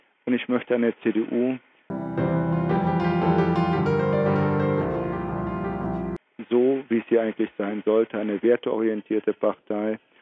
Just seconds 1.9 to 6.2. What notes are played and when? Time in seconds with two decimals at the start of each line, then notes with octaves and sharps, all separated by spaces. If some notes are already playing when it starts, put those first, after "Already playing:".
Already playing: E2 C3 E3 G3
2.17 E2 C3 E3 G3 C5
2.52 F4
2.69 F2 E3 G3 G4
2.87 G4
3.00 F4
3.04 G4
3.21 F2 E3 G3 A4
3.38 G4
3.56 F4
3.73 G2 D3 G3 G4
3.86 A#4
3.99 C5
4.13 D5
4.25 G2 D3 G3 G4
4.36 A#4
4.42 A4
4.60 C5
4.77 C2 A#2 F3 A4
4.94 F4
5.12 G4
5.29 C2 A#2 F3
5.47 F4
5.64 G4
5.81 C2 C3 F3